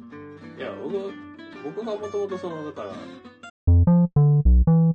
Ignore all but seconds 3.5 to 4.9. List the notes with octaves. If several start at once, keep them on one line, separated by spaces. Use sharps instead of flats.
F2
F3
D3
B1
E3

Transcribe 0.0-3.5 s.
いや、僕、僕がもともとその、だから、